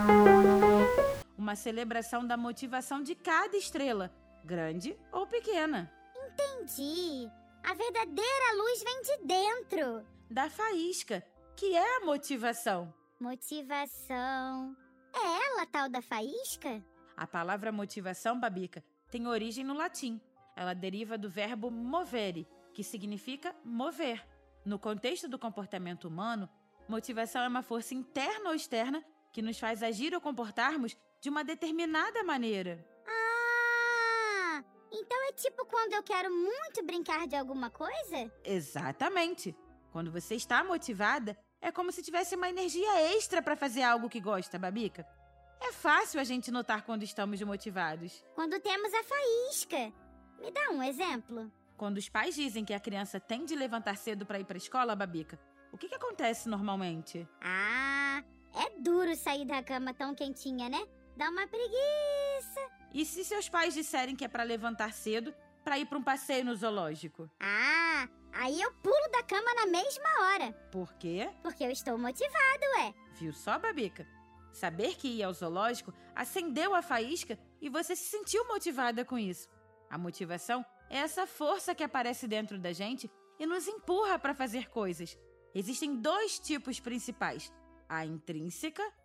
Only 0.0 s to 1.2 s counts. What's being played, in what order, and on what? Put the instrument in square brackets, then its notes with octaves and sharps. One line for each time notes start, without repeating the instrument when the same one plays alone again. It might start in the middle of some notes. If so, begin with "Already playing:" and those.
Already playing: [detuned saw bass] G#3
[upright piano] G#4
G4
G4
G#4
B4
C#5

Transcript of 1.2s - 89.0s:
uma celebração da motivação de cada estrela, grande ou pequena. Entendi. A verdadeira luz vem de dentro. Da faísca, que é a motivação. Motivação. É ela tal da faísca? A palavra motivação, Babica, tem origem no latim. Ela deriva do verbo movere, que significa mover. No contexto do comportamento humano, motivação é uma força interna ou externa que nos faz agir ou comportarmos de uma determinada maneira. Ah! Então é tipo quando eu quero muito brincar de alguma coisa? Exatamente. Quando você está motivada, é como se tivesse uma energia extra para fazer algo que gosta, Babica. É fácil a gente notar quando estamos motivados. Quando temos a faísca. Me dá um exemplo. Quando os pais dizem que a criança tem de levantar cedo para ir para a escola, Babica, o que, que acontece normalmente? Ah, é duro sair da cama tão quentinha, né? Dá uma preguiça. E se seus pais disserem que é para levantar cedo para ir para um passeio no zoológico? Ah, aí eu pulo da cama na mesma hora. Por quê? Porque eu estou motivado, ué. Viu só, Babica? Saber que ia ao zoológico acendeu a faísca e você se sentiu motivada com isso. A motivação é essa força que aparece dentro da gente e nos empurra para fazer coisas. Existem dois tipos principais: a intrínseca